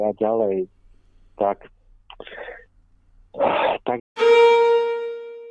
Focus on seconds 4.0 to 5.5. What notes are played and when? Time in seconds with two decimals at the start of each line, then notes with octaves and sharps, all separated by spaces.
4.17 A#4